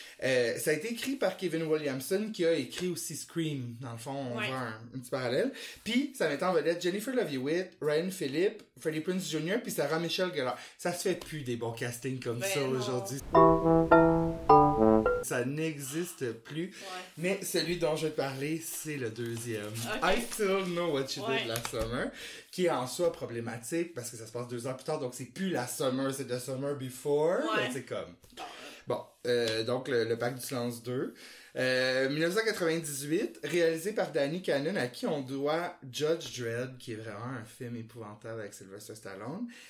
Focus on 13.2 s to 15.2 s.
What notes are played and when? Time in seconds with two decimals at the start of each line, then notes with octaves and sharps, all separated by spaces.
13.34 E3 G4 E5 B5
13.62 E3
13.91 E3 E4 B4 E5 A5
14.49 D3 A4 G5 B5
14.78 A2
15.06 B4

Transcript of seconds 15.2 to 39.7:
Ça n'existe plus. Ouais. Mais celui dont je vais te parler, c'est le deuxième. Ok. I Still Know What You. Did Last Summer, qui est en soi problématique parce que ça se passe deux ans plus tard, donc c'est plus la summer, c'est the summer before. Ouais. Ben, c'est comme. Bon, euh, donc le, le Pacte du silence 2. Euh, 1998, réalisé par Danny Cannon, à qui on doit Judge Dredd, qui est vraiment un film épouvantable avec Sylvester Stallone.